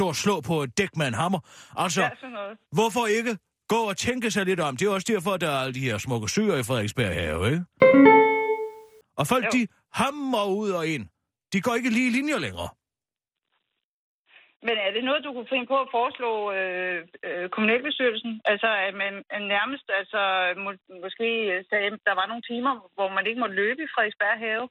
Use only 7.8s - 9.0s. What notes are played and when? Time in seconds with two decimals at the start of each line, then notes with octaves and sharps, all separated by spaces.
7.82 C5
7.94 C#4
8.05 A4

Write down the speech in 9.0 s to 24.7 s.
Og folk, Jo. de hammer ud og ind. De går ikke lige linjer længere. Men er det noget, du kunne finde på at foreslå øh, øh, kommunalbestyrelsen? Altså, at man nærmest altså, må, måske øh, sagde, at der var nogle timer, hvor man ikke måtte løbe i Frederiksberg have?